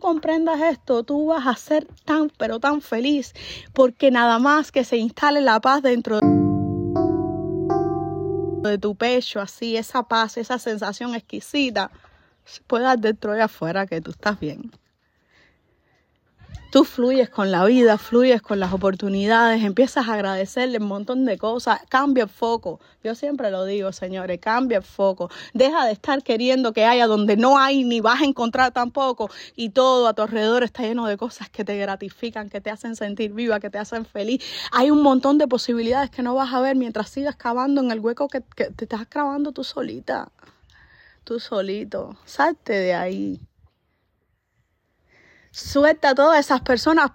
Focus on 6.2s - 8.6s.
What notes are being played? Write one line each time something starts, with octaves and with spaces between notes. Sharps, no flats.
A1 G2 D3 F4
E4 F#4
F4 G4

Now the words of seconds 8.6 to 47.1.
de tu pecho, así, esa paz, esa sensación exquisita, puedas dentro y afuera que tú estás bien. Tú fluyes con la vida, fluyes con las oportunidades, empiezas a agradecerle un montón de cosas, cambia el foco. Yo siempre lo digo, señores, cambia el foco. Deja de estar queriendo que haya donde no hay ni vas a encontrar tampoco y todo a tu alrededor está lleno de cosas que te gratifican, que te hacen sentir viva, que te hacen feliz. Hay un montón de posibilidades que no vas a ver mientras sigas cavando en el hueco que, que te estás cavando tú solita, tú solito. Salte de ahí. Suelta a todas esas personas